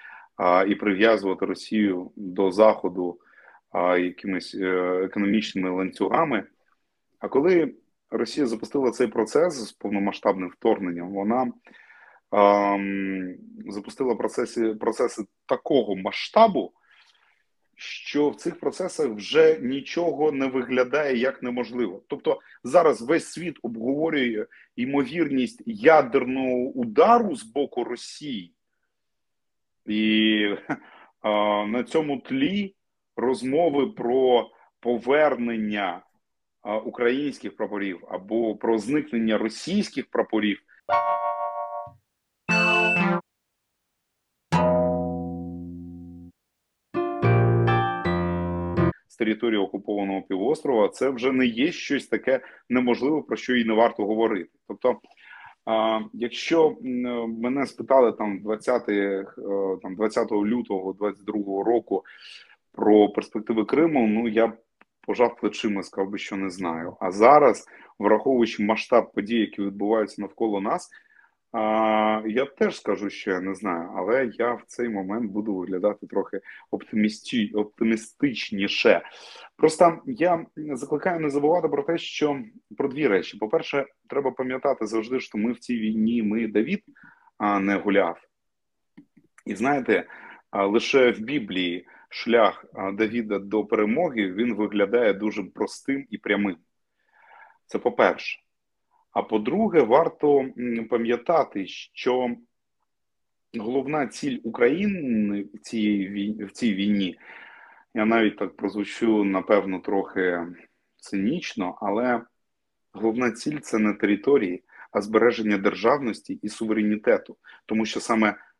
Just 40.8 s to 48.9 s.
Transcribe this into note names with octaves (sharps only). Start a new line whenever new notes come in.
D5 F5 F#5 A#5 C#6
F3 A3 F#6 E7
F3 G3
F2 B3 D#5
D4 F4
A#1 A#2 G4 D7
G5 A5 D6 E6 G6 G#6
F2 B6
F2 C3 E4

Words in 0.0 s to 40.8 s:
а, і прив'язувати Росію до Заходу а, якимись е, економічними ланцюгами. А коли Росія запустила цей процес з повномасштабним вторгненням, вона запустила процеси, процеси такого масштабу, що в цих процесах вже нічого не виглядає як неможливо. Тобто зараз весь світ обговорює ймовірність ядерного удару з боку Росії, і на цьому тлі розмови про повернення українських прапорів або про зникнення російських прапорів